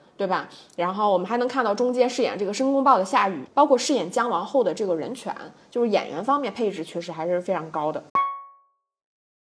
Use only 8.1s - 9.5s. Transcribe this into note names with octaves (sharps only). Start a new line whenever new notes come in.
C#6